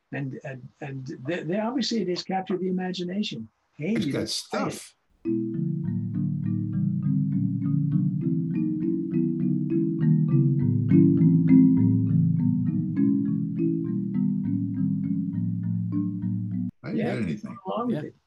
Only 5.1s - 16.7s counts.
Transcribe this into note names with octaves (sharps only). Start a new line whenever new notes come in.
B2 G#3 B3 E4
D3 F3 A3
A2 F#3 A#3
D3 F#3 A#3 D4
A2 F#3 A#3 D#4
C#3 E3 G3
D3 G3 C4
A#2 F#3 A3 C#4
D3 F3 A3 C#4
C3 D#3 F#3 A#3 D4
E3 A3 C4 E4
F#3 A#3 D#4
F#3 A#3 C#4 E4
D#3 F#3 B3 E4
D3 F#3 B3 D#4
E3 G#3 C#4 E4
C3 D#3 G3 A#3
C#3 F#3 B3 E4
A2 F#3 B3
D#3 F#3 A#3 C#4 E4
E3 A3 C4
F3 G#3 C4 E4
A2 F#3 A3 C4
C#3 E3 A3
A#2 G3 B3
D#3 F#3 A#3 D#4
B2 G#3 C#4 E4
C3 E3 G#3
E3 A3 C#4 E4
B2 G3 A#3
D#3 G3 B3
A2 F#3 A#3 C#4
D#3 G3 C4
F3 G#3 C#4
A2 F3 A#3
A2 F3 A3
F#3 A3 D4
A2 F#3 A#3
F#3 B3